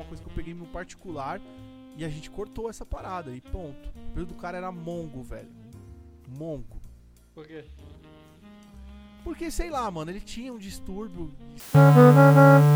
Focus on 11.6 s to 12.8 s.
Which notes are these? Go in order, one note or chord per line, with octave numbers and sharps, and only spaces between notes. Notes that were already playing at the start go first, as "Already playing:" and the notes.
D3 C#4
B3
C#4
C#4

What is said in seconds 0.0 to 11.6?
coisa que eu peguei no particular e a gente cortou essa parada e ponto. O período do cara era mongo, velho. Mongo. Por quê? Porque, sei lá, mano, ele tinha um distúrbio e